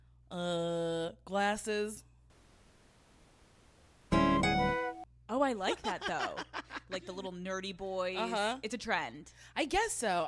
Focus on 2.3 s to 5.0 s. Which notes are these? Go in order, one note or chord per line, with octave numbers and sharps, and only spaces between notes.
D1 G3 C#4 E4 G#4 C6
G#4 F#5
B4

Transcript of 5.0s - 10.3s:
Oh, I like that though. like the little nerdy boys. Uh-huh. It's a trend. I guess so.